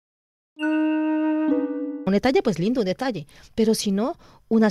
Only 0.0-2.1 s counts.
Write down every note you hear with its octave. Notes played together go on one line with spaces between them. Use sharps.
D#4 F#6 E7 F7
C#4 D4 B4